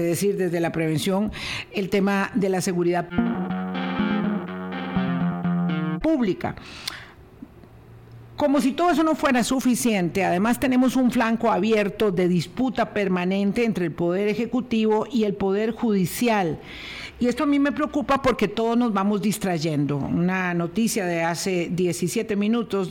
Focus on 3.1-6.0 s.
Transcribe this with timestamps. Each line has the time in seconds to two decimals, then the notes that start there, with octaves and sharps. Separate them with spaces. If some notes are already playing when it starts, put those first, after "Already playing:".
Already playing: F3
3.18 A#3
3.26 F#2
3.35 F#3
3.50 F#2 F#3
3.75 C4
3.99 F3 G#3
4.11 G#3
4.24 F#2 G#3
4.48 F#2
4.72 C4
4.96 C3 F#3
5.08 F3
5.20 F2 F3
5.32 F3
5.44 F2 F3
5.69 D#3